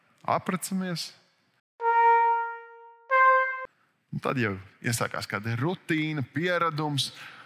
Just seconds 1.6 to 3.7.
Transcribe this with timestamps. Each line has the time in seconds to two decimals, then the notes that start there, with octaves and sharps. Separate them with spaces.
1.82 A#4
3.11 C5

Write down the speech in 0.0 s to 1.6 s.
apprecāmies,